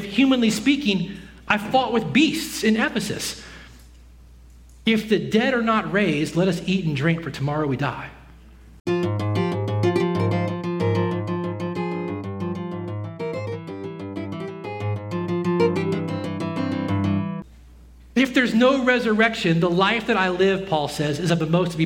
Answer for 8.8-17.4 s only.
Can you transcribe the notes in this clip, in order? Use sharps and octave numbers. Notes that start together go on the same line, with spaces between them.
F3 F4
G#2
G#2
F3 G4
G#2
G#2
F3 F4
G4
F3
G#2 A#4
F3 C5
F3
F3
G#2 A#4
F3
G#2
F3
G#2
F3
F3 G#4
G2
G2
G2
F3
F3
G#2
G#2
E3
E3 A#4
G#2 C5
A#4
E3
G2 G4
E3
G2
G2 E4
E3
G4
E3
G#2 G#4
G#2
G#2
F3
F3
F3
G2 A#4
E3 G4
G2 G#3
G2 C4
E3
E3
G2 C4
E3
G2
E3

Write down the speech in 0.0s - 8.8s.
humanly speaking, I fought with beasts in Ephesus? If the dead are not raised, let us eat and drink, for tomorrow we die.